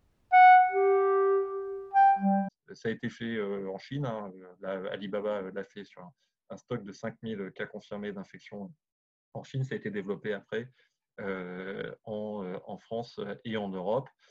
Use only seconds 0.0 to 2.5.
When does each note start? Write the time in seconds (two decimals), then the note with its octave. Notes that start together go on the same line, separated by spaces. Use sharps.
0.33 F#5
0.71 G4
1.94 G5
2.19 G3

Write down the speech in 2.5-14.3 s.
Ça a été fait en Chine. Hein. Alibaba l'a fait sur un, stock de 5000 cas confirmés d'infection en Chine. Ça a été développé après euh, euh, en, France et en Europe.